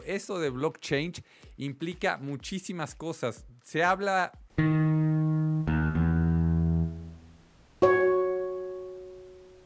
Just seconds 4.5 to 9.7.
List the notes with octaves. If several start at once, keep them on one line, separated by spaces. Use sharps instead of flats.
D#3
D#2
E2
F#4 C#5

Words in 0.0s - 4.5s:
Esto de blockchain implica muchísimas cosas. Se habla